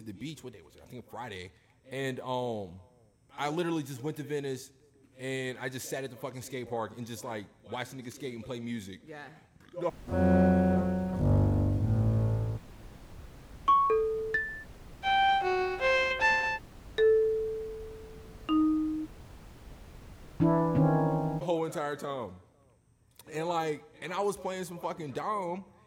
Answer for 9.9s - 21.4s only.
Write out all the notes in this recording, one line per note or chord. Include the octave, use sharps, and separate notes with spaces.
F2 F#3
F#3
G1 D2
A1 A2
C#6
A4
A6
G5
F#4
C5
A5
A4
D#4
E3 D4 E4
D#3 C4 C#4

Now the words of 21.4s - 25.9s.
whole entire time. And like, and I was playing some fucking Dom,